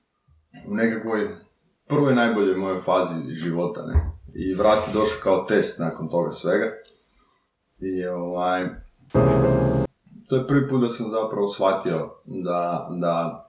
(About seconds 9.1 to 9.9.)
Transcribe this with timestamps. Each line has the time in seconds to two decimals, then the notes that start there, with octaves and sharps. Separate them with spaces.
9.14 C#2 C3 E3 A#3 C#4 G#4 C5
9.43 G#4 C5